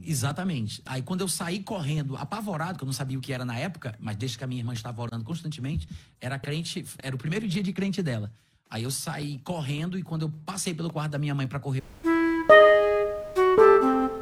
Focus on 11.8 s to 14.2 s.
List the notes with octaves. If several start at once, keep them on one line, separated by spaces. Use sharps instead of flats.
E4
G#4 D#5
F#4
G4 A4
C4